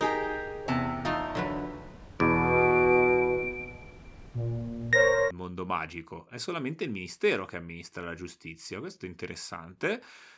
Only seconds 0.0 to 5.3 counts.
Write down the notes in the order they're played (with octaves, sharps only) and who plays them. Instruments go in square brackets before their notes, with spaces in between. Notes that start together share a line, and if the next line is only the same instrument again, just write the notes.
[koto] D#4 [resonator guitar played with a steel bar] G4 G#4 A#4
[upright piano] E2 [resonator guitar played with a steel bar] C3 A5
[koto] A3 D#4 A4 [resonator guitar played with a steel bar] F4
[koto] D3 F#3 B4
[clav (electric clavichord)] E2 [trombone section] B2 [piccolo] D7
[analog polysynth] A#2
[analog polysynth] A#4 C5 C#5 [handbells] A#6